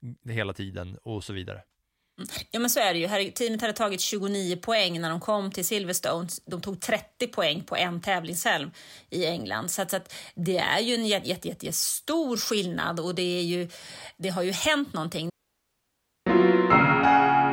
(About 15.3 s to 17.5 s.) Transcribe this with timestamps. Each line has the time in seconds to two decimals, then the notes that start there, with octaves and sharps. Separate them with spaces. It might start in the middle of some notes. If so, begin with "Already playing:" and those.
16.26 F#3 A#3 B3 E4 F4
16.70 A#1 C#3 A#5 E6 C7
17.03 F#5 G#5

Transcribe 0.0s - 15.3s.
hela tiden och så vidare. Ja men så är det ju. teamet hade tagit 29 poäng när de kom till Silverstone. De tog 30 poäng på en tävlingshelm i England. Så, att, så att det är ju en jätte, jätte, jätte stor skillnad och det, är ju, det har ju hänt någonting.